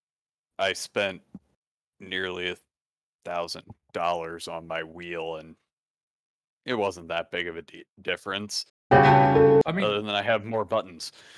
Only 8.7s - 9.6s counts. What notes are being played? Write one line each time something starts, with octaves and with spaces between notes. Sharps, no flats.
C#3 G3 C#4 F#4 G5
A5
A4